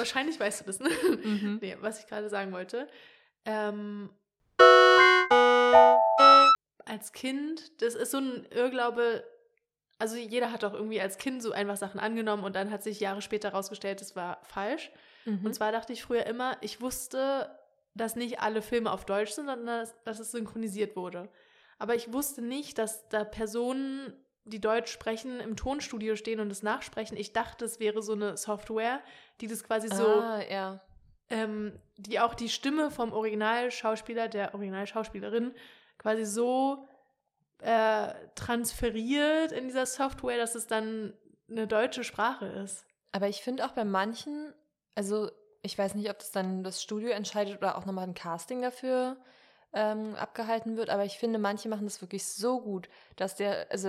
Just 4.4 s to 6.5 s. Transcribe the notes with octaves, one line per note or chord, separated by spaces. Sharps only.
F#4 B4 E5 E6
C6 G6 C7
B3 G#5
E5 G5 A5
C#4 E6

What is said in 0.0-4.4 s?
Wahrscheinlich weißt du das, ne? Mhm. Nee, was ich gerade sagen wollte. Ähm,